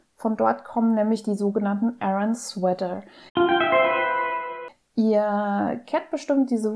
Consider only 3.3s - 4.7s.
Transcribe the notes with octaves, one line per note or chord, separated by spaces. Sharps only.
F4
G5
E5
C5
B4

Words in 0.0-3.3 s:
Von dort kommen nämlich die sogenannten Aran Sweater.